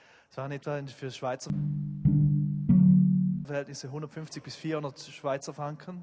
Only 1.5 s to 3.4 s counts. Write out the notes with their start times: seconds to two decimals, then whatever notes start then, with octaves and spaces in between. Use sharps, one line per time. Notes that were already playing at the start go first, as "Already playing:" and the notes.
Already playing: D3 G3 D4
2.05 D3 G3 D4
2.69 D3 F#3 A#3